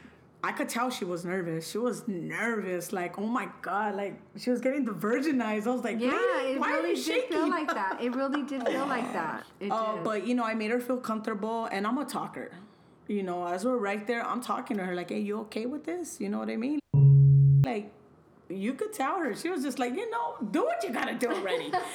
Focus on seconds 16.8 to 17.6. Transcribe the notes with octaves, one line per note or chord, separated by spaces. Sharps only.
C#3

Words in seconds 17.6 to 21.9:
Like, you could tell her. She was just like, you know, do what you gotta do already.